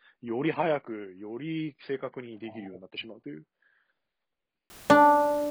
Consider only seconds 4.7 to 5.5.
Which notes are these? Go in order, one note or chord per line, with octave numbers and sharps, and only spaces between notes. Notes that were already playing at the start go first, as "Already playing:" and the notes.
D4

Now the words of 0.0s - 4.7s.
より早く、より正確にできるようになってしまうという。